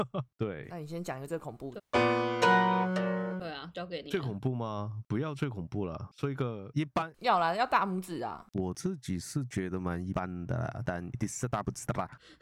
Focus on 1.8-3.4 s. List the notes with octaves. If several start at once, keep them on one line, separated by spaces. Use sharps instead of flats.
A#2 B3 D5
F#3 A#4 B4 F#5
A#2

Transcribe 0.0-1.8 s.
对那，你先讲一个最恐怖的。